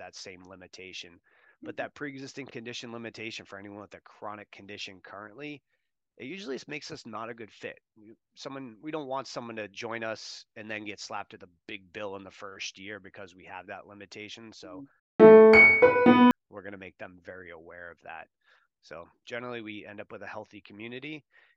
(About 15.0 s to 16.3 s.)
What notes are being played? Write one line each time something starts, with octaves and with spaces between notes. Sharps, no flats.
A3
C#7
B4
B3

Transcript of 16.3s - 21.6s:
we're going to make them very aware of that. So generally, we end up with a healthy community,